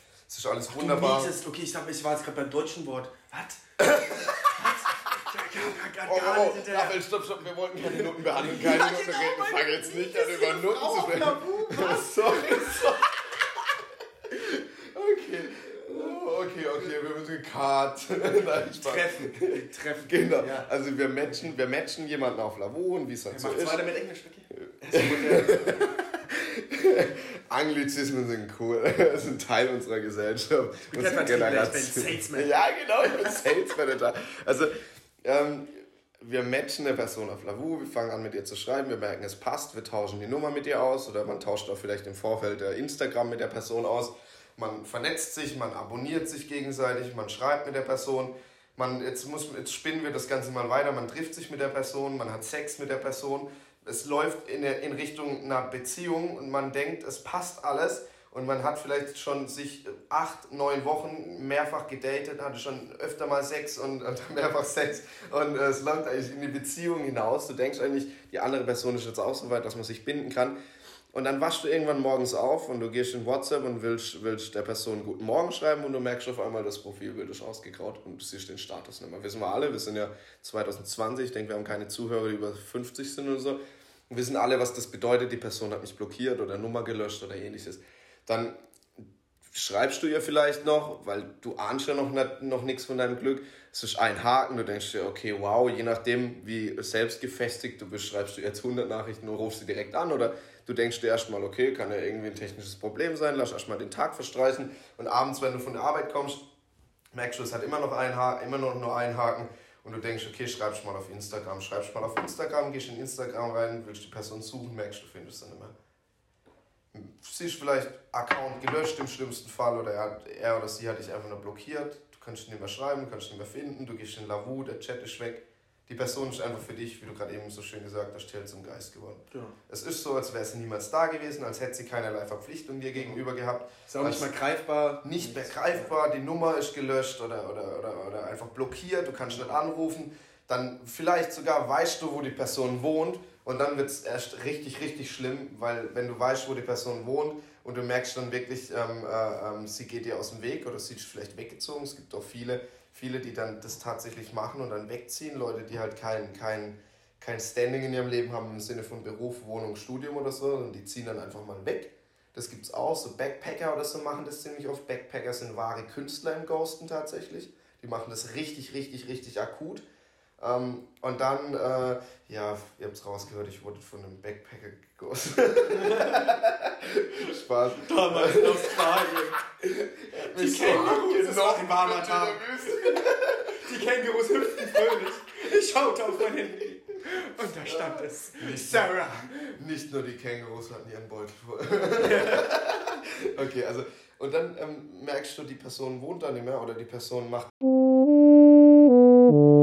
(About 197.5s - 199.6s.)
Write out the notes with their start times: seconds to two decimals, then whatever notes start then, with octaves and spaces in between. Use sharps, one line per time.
197.63 C4
198.05 D4
198.89 B3
199.31 D3